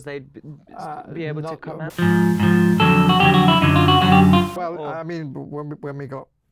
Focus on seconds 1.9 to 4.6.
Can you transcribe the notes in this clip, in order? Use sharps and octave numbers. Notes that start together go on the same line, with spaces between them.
G#2 F3
G#2 F3
F2 D3 F#3 A4
F#4
F2 D3 F#3 G4
F#4
E4
F#2 D3 F#3 D#4
F4
F#4
F#2 D3 F#3 F#4
G4
F4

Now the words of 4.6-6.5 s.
Well, I mean, when we, when we got